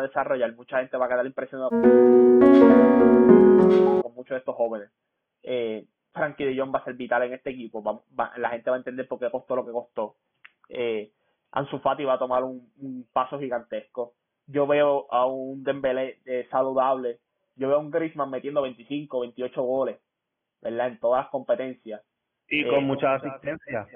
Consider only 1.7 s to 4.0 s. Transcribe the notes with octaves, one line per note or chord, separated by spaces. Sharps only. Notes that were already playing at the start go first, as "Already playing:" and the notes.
Already playing: A#3 E5
B3 F#4
F#4
C#4 E5
A#3
B3 E5
A#3 F#4
G#3 F#4
F#3 G#4
G#5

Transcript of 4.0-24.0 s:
con muchos de estos jóvenes. Eh, Frankie de Jong va a ser vital en este equipo, la gente va a entender por qué costó lo que costó. Eh, Ansu Fati va a tomar un, paso gigantesco. Yo veo a un Dembélé eh, saludable, yo veo a un Griezmann metiendo 25, 28 goles, ¿verdad? En todas las competencias. Y con mucha asistencia.